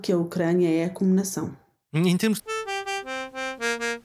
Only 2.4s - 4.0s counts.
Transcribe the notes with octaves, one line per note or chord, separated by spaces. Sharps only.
A4
G4
G4
C4
C4
A#3
A#3